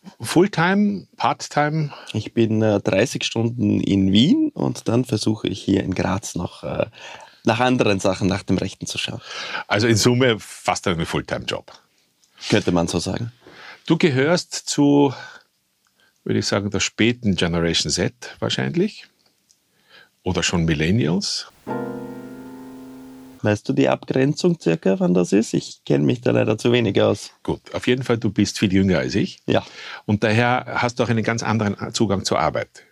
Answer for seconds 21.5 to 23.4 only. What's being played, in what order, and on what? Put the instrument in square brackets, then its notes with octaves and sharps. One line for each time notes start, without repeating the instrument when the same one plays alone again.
[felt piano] C3 G#3 B3 F4 A#4 A5